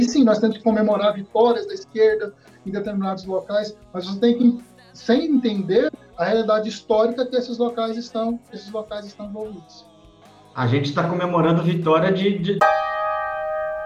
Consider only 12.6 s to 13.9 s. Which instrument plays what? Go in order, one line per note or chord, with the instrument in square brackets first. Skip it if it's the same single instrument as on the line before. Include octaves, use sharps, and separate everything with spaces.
[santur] D#5 G5 G#5 D6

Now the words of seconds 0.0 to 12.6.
sim, nós temos que comemorar vitórias da esquerda em determinados locais, mas você tem que, sem entender a realidade histórica que esses locais estão, esses locais estão envolvidos. A gente está comemorando a vitória de, de,